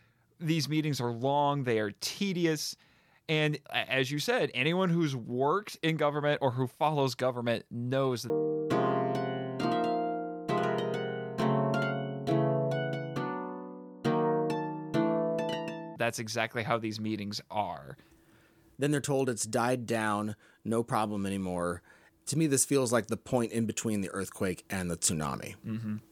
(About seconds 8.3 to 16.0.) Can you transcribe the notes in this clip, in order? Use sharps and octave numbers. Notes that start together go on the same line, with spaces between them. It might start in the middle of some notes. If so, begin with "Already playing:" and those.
Already playing: D#3 G3 A#3
C3 F3 G#3 C#4
F#5
F3 A#3 D#4 F5
E5
F5
C3 F3 G#3 C4 E5
B4
A#4
D#5
F#5
C#3 F#3 A3 C4
F5
F#5
C#3 E3 A3
F#5
F#5
F#3 B3 D4
D#3 F#3 A#3 D#4
A5
E3 A3 D4
A5
A#5 B5
A5